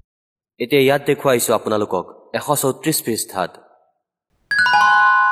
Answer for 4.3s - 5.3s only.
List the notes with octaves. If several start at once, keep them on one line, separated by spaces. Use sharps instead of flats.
G#6
F#6
B5
G#5
C6